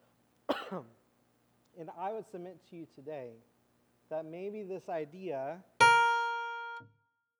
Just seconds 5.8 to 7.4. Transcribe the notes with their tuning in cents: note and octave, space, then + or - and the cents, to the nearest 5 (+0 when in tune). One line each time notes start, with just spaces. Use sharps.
A#4 +5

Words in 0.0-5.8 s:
and I would submit to you today that maybe this idea